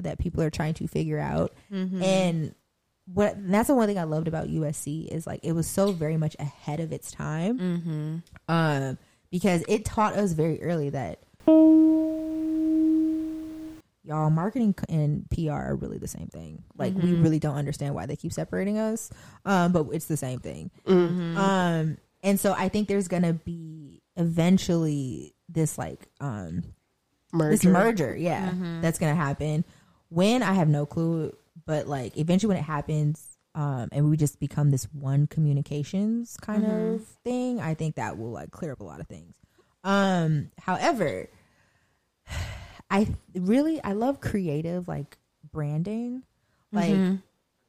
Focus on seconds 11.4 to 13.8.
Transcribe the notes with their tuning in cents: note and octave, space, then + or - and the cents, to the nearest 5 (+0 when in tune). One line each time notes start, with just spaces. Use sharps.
D#4 +30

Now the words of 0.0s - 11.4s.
that people are trying to figure out. And what and that's the one thing I loved about USC is like it was so very much ahead of its time. Um, because it taught us very early that